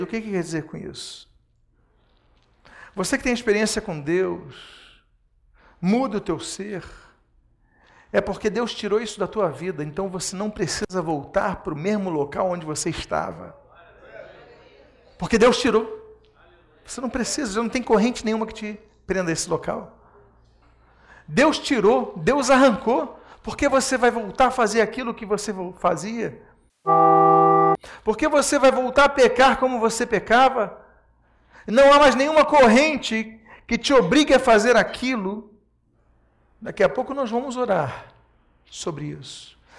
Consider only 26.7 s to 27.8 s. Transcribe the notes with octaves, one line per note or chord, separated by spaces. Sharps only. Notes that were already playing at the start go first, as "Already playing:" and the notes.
E3 G4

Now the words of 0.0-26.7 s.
O que, que quer dizer com isso? Você que tem experiência com Deus, muda o teu ser. É porque Deus tirou isso da tua vida, então você não precisa voltar para o mesmo local onde você estava. Porque Deus tirou. Você não precisa, já não tem corrente nenhuma que te prenda a esse local. Deus tirou, Deus arrancou, porque você vai voltar a fazer aquilo que você fazia?